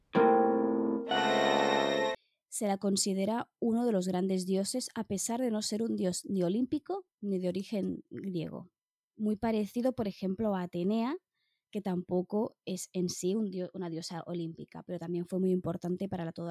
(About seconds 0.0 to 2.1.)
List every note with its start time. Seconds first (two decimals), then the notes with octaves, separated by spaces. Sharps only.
0.15 A2 C3 A#3 C4
1.11 C#2 A3 C5 F#5 A#6